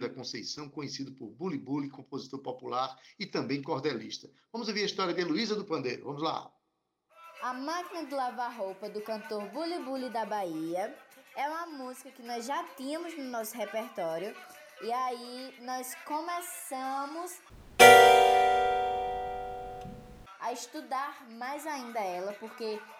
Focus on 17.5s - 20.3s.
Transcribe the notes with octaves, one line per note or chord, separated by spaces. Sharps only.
B3 G4 A#4 D5 F5 G5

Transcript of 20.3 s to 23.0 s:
a estudar mais ainda ela porque